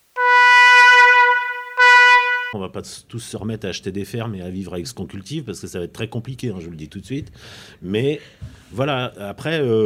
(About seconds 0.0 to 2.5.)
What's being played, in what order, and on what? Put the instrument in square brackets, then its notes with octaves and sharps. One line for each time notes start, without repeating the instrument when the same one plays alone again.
[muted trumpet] B4
B4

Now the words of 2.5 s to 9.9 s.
On va pas tous se remettre à acheter des fermes et à vivre avec ce qu'on cultive parce que ça va être très compliqué, hein, je le dis tout de suite. Mais voilà, après,